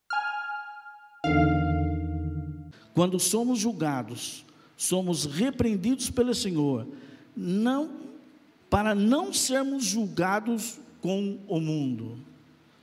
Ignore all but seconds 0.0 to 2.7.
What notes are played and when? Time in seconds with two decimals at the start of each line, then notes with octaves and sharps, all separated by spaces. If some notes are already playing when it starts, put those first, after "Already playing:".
0.10 G#5 F6
1.24 E2 D3 D#3 F5